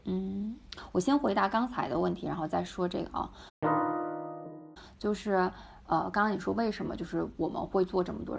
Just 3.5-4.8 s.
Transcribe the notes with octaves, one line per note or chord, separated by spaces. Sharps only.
D#3 D4 F4 A#4 B4 D#5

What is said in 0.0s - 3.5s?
嗯，我先回答刚才的问题，然后再说这个啊，